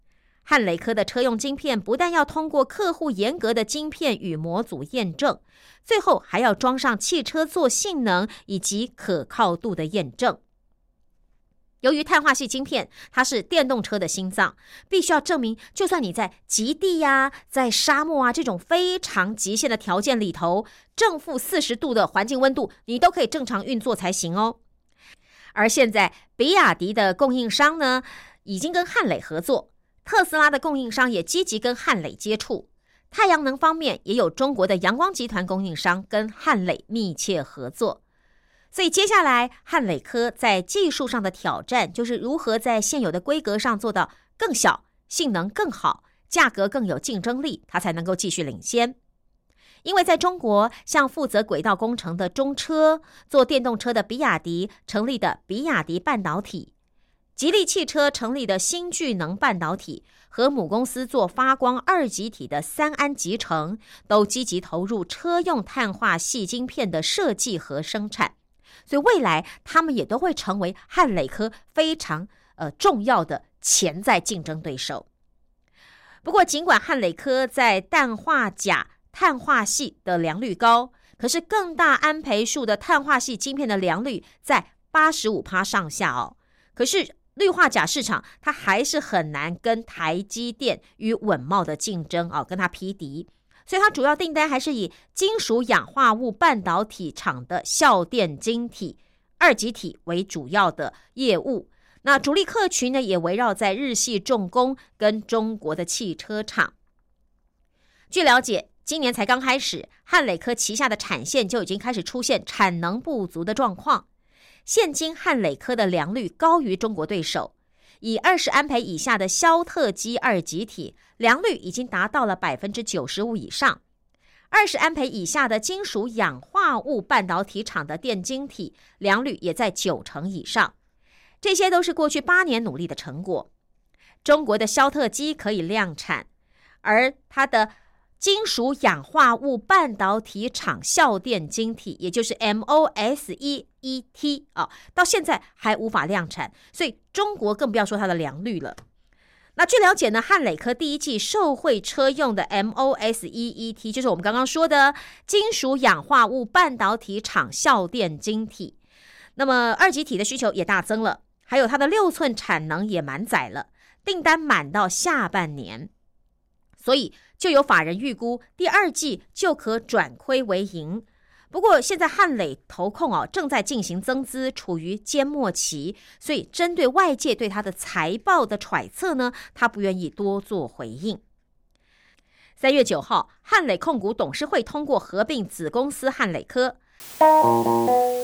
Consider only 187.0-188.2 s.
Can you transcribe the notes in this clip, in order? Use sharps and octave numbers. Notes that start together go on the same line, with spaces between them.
D#4
A#2
A#2
B3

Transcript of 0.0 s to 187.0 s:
汉磊科的车用晶片不但要通过客户严格的晶片与模组验证，最后还要装上汽车做性能以及可靠度的验证。由于碳化系晶片它是电动车的心脏，必须要证明，就算你在极地呀、在沙漠啊这种非常极限的条件里头，正负四十度的环境温度，你都可以正常运作才行哦。而现在，比亚迪的供应商呢，已经跟汉磊合作。特斯拉的供应商也积极跟汉磊接触，太阳能方面也有中国的阳光集团供应商跟汉磊密切合作。所以接下来汉磊科在技术上的挑战，就是如何在现有的规格上做到更小、性能更好、价格更有竞争力，它才能够继续领先。因为在中国，像负责轨道工程的中车、做电动车的比亚迪成立的比亚迪半导体。吉利汽车成立的新聚能半导体和母公司做发光二极体的三安集成，都积极投入车用碳化细晶片的设计和生产，所以未来他们也都会成为汉磊科非常呃重要的潜在竞争对手。不过，尽管汉磊科在氮化钾碳化系的良率高，可是更大安培数的碳化系晶片的良率在八十五趴上下哦。可是。氯化钾市场它还是很难跟台积电与稳茂的竞争啊，跟它匹敌。所以它主要订单还是以金属氧化物半导体厂的效电晶体、二极体为主要的业务。那主力客群呢，也围绕在日系重工跟中国的汽车厂。据了解，今年才刚开始，汉磊科旗下的产线就已经开始出现产能不足的状况。现今汉磊科的良率高于中国对手，以二十安培以下的肖特基二极体良率已经达到了百分之九十五以上，二十安培以下的金属氧化物半导体厂的电晶体良率也在九成以上，这些都是过去八年努力的成果。中国的肖特基可以量产，而它的。金属氧化物半导体厂效电晶体，也就是 MOSFET 啊，到现在还无法量产，所以中国更不要说它的良率了。那据了解呢，汉磊科第一季受惠车用的 MOSFET，就是我们刚刚说的 金属氧化物半导体厂效电晶体。那么二极体的需求也大增了，还有它的六寸产能也满载了，订单满到下半年。所以就有法人预估，第二季就可转亏为盈。不过现在汉磊投控哦正在进行增资，处于缄默期，所以针对外界对他的财报的揣测呢，他不愿意多做回应。三月九号，汉磊控股董事会通过合并子公司汉磊科。